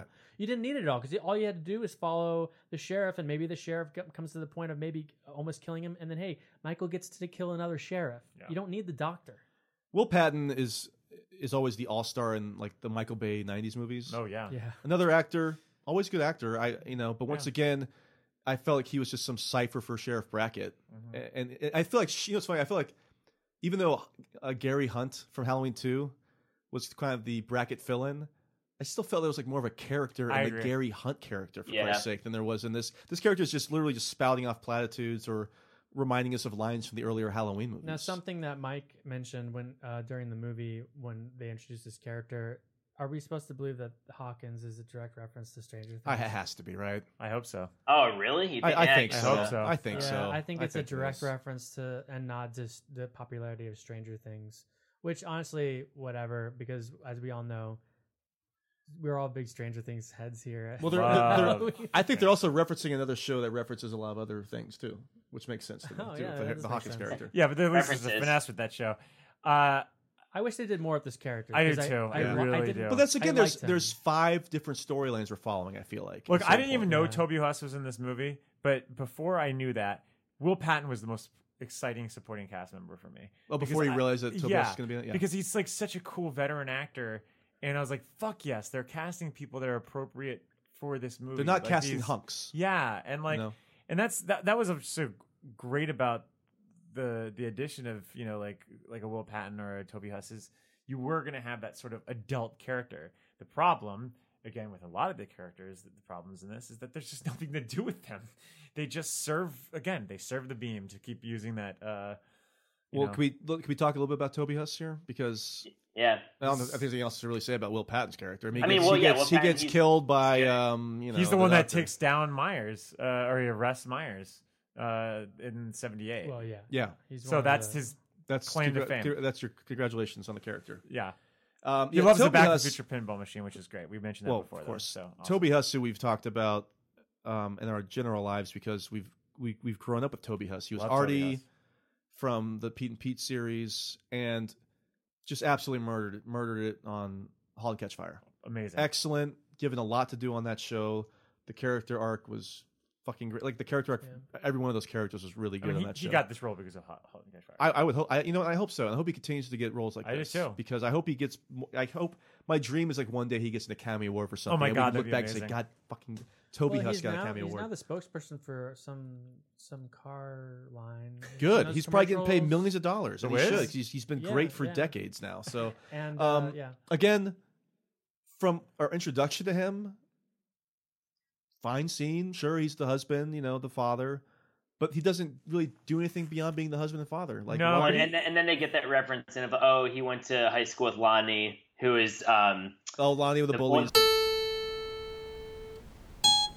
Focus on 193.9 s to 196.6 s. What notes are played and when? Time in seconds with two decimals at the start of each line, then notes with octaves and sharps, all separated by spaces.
193.95 A4
196.24 G#5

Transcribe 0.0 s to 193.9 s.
all. You didn't need it at all because all you had to do is follow the sheriff, and maybe the sheriff comes to the point of maybe almost killing him, and then hey, Michael gets to kill another sheriff. Yeah. You don't need the doctor. Will Patton is is always the all star in like the Michael Bay '90s movies. Oh yeah, Yeah. Another actor, always good actor. I you know, but once Yeah. again, I felt like he was just some cipher for Sheriff Brackett, Mm-hmm. And, and I feel like she- you know, it's funny. I feel like even though uh, Gary Hunt from Halloween Two was kind of the Brackett fill-in. I still felt there was like more of a character I in the. Gary Hunt character for Yeah. Christ's sake than there was in this. This character is just literally just spouting off platitudes or reminding us of lines from the earlier Halloween movies. Now, something that Mike mentioned when uh, during the movie when they introduced this character, are we supposed to believe that Hawkins is a direct reference to Stranger Things? I, it has to be right. I hope so. Oh, really? You I, I yeah, think you- so. hope so. I think yeah, so. I think it's a direct is. reference to and not just the popularity of Stranger Things, which honestly, whatever, because as we all know, we're all big Stranger Things heads here. Well, they're, they're, they're- I think they're also referencing another show that references a lot of other things too, which makes sense to me. Oh, too, yeah, with the, does the Hawkins sense. character. Yeah, but at least there's a finesse with that show. Uh, I wish they did more of this character. I do 'cause too. I I, really didn't- do. But that's again, I there's him. there's five different storylines we're following. I feel like. Look, I didn't even point. know Yeah. Toby Huss was in this movie, but before I knew that, Will Patton was the most exciting supporting cast member for me. Oh, before you I- realized that Toby yeah, Huss was gonna be in it? Yeah. because he's like such a cool veteran actor, and I was like, "Fuck yes, they're casting people that are appropriate for this movie." They're not Like, casting these- hunks. Yeah, and like, No. And that's that. That was so great about the the addition of you know like like a Will Patton or a Toby Huss is you were going to have that sort of adult character. The problem, again, with a lot of the characters, the problems in this is that there's just nothing to do with them. They just serve again. They serve the beam to keep using that. uh Well, know. can we look, can we talk a little bit about Toby Huss here? Because Yeah. I don't know if there's anything else to really say about Will Patton's character. I mean, I he mean, gets, well, he yeah, gets, Will he Patton, gets killed by um, you know, He's the one that takes down Myers, uh, or he arrests Myers uh, in '78. Well, yeah. Yeah. He's so that's the- his That's claim to fame. That's your congratulations on the character. Yeah. Um, he yeah, loves the Back Huss- to the Future pinball machine, which is great. We mentioned that well, before. of though, course. so awesome. Toby Huss, who we've talked about um, in our general lives because we've we, we've grown up with Toby Huss. He was Love Toby Artie from the Pete and Pete series, and just absolutely murdered it, murdered it on *Halt and Catch Fire*. Amazing. excellent. Given a lot to do on that show. The character arc was fucking great. Like the character arc, every one of those characters was really I good mean, on he, that show. he got this role because of and Catch Fire. I, I would hope. I, you know, I hope so. And I hope he continues to get roles like I do this. too. Because I hope he gets. I hope my dream is like one day he gets an Academy Award for something. Oh my and God, we look back and say. God, fucking Toby Well, Huss got an now, Academy he's Award. now the spokesperson for some some car line. Good. He's probably getting paid millions of dollars. And he Whiz? should. He's, he's been Yeah, great for yeah. decades now. So, And, uh, um, yeah. again, from our introduction to him, fine scene. Sure, he's the husband, you know, the father, but he doesn't really do anything beyond being the husband and father. Like, Well, why- and, and then they get that reference in of oh he went to high school with Lonnie, who is um oh Lonnie with the, boy- bullies.